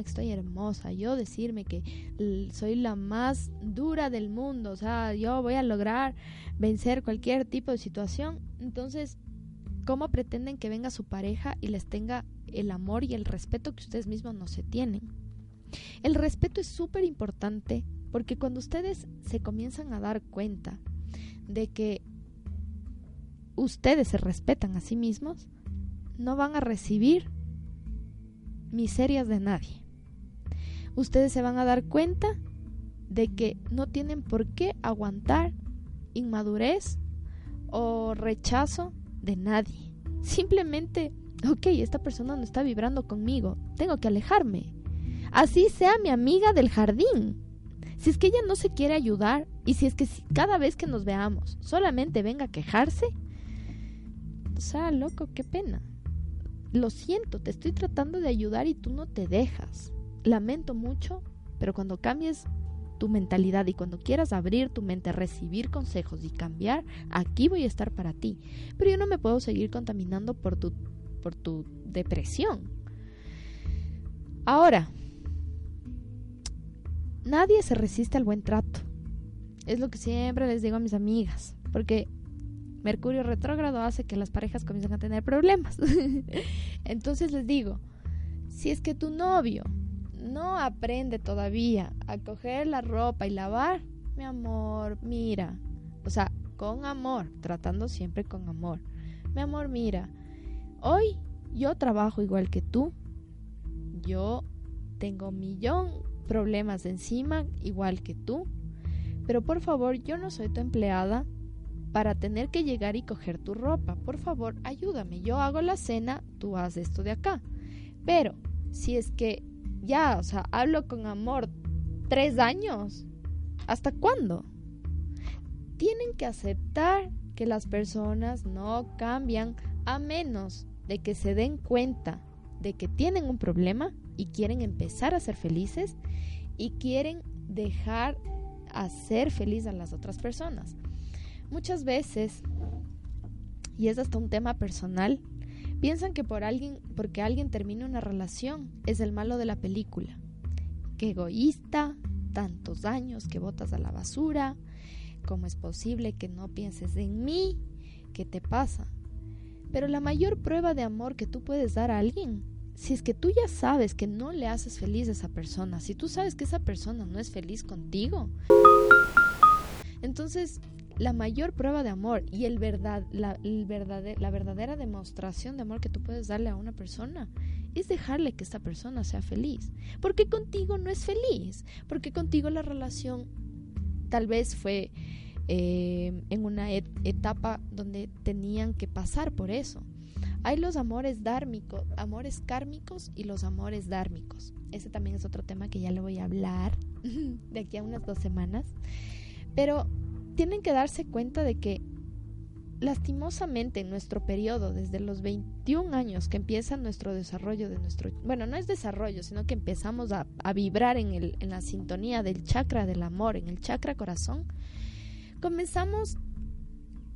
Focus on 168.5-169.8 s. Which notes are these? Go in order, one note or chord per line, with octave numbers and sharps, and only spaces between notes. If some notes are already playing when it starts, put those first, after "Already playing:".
Already playing: F4 G#4 C5
D#6
F6
F6
D#6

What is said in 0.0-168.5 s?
que estoy hermosa, yo decirme que soy la más dura del mundo, o sea, yo voy a lograr vencer cualquier tipo de situación, entonces, ¿cómo pretenden que venga su pareja y les tenga el amor y el respeto que ustedes mismos no se tienen? El respeto es súper importante porque cuando ustedes se comienzan a dar cuenta de que ustedes se respetan a sí mismos, no van a recibir miserias de nadie. Ustedes se van a dar cuenta de que no tienen por qué aguantar inmadurez o rechazo de nadie. Simplemente, ok, esta persona no está vibrando conmigo, tengo que alejarme. Así sea mi amiga del jardín. Si es que ella no se quiere ayudar y si es que cada vez que nos veamos solamente venga a quejarse, o sea, loco, qué pena lo siento, te estoy tratando de ayudar y tú no te dejas. Lamento mucho, pero cuando cambies tu mentalidad y cuando quieras abrir tu mente recibir consejos y cambiar, aquí voy a estar para ti. Pero yo no me puedo seguir contaminando por tu, por tu depresión. Ahora, nadie se resiste al buen trato. Es lo que siempre les digo a mis amigas, porque Mercurio retrógrado hace que las parejas comiencen a tener problemas. Entonces les digo, si es que tu novio no aprende todavía a coger la ropa y lavar, mi amor, mira, o sea, con amor, tratando siempre con amor. Mi amor, mira, hoy yo trabajo igual que tú, yo tengo un millón problemas encima igual que tú, pero por favor yo no soy tu empleada, para tener que llegar y coger tu ropa. Por favor, ayúdame. Yo hago la cena, tú haz esto de acá. Pero, si es que ya, o sea, hablo con amor tres años, ¿hasta cuándo? Tienen que aceptar que las personas no cambian a menos de que se den cuenta de que tienen un problema y quieren empezar a ser felices y quieren dejar hacer feliz a las otras personas. Muchas veces, y es hasta un tema personal, piensan que por alguien, porque alguien termine una relación es el malo de la película. Que egoísta, tantos años que botas a la basura, ¿cómo es posible que no pienses en mí? ¿Qué te pasa? Pero la mayor prueba de amor que tú puedes dar a alguien, si es que tú ya sabes que no le haces feliz a esa persona, si tú sabes que esa persona no es feliz contigo,